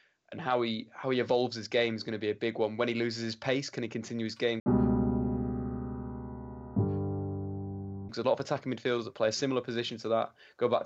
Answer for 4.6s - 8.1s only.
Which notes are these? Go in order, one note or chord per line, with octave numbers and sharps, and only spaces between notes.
C#2 B2 G3
G2 D3 G3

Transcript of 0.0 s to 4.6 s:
and how he how he evolves his game is going to be a big one. When he loses his pace, can he continue his game?